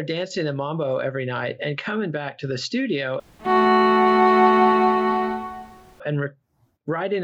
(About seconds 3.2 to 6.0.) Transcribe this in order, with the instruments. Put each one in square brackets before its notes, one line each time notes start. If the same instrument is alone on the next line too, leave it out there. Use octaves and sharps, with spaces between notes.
[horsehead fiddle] A3 F#4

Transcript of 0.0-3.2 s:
dancing the mambo every night and coming back to the studio